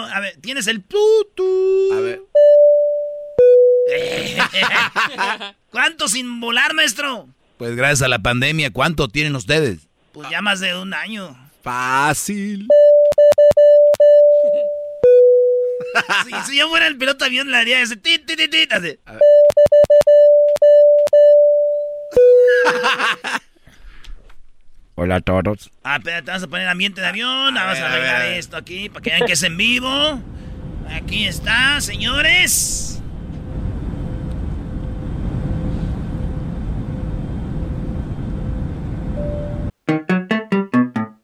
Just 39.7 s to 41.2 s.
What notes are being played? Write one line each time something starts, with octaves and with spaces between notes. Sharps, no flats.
D#3
F#3
A3
G3
B2
A2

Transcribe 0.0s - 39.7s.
A ver, tienes el tutu. A ver. ¿Cuánto sin volar, maestro? Brody. Pues gracias a la pandemia, ¿cuánto tienen ustedes? Pues ya más de un año. Fácil. Si, si yo fuera el piloto de avión, le haría ese tit, tit, tit, tit, así. Hola a todos. Ah, espérate, vamos a poner ambiente de avión. Vamos a arreglar esto aquí para que vean que es en vivo. Aquí está, señores.